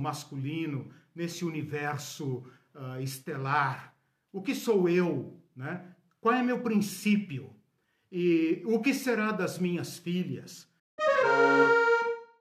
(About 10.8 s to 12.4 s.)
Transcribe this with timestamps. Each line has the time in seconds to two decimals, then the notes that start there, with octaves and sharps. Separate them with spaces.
10.99 D#5
11.07 C#5
11.15 C5
11.23 C#3 A#4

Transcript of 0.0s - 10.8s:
masculino, nesse universo uh, estelar? O que sou eu? Né? Qual é meu princípio? E o que será das minhas filhas?